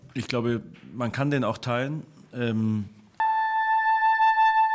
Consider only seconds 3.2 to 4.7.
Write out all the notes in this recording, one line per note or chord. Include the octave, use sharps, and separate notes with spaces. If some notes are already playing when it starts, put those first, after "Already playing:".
Already playing: A5